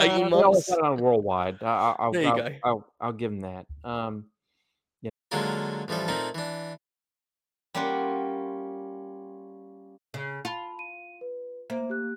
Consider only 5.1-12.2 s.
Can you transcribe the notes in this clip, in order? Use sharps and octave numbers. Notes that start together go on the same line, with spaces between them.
D3 F#3 G#3 A#3 F4 A#4
A1 E3 F3 G3 A4
A#2 A3 A#3 C4 D#4
E3 D4
G3 A#3 C#4 F4 G4 F#5
C#3
F4 A5 B5
D#7
B4
A#3 C5 E5
G4 F#6